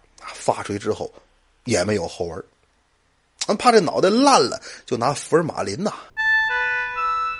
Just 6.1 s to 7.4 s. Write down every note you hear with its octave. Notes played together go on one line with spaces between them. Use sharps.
A5
B4
E6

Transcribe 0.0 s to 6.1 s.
发出去之后也没有后文。俺怕这脑袋烂了，就拿福尔马林呐